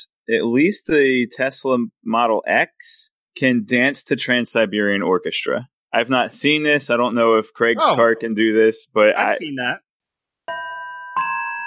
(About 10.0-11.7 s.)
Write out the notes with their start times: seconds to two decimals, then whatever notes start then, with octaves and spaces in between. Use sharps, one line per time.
10.48 E5 B5 G6
11.16 A#5 C6 G#6 E7